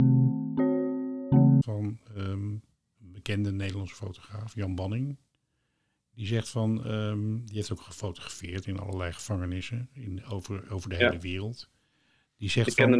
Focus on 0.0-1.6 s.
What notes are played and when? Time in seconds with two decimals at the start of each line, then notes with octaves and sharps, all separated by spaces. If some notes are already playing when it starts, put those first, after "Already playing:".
Already playing: C3 D#3 A3 C4
0.57 C4 F#4 C#5
1.32 C#3 E3 A3 C4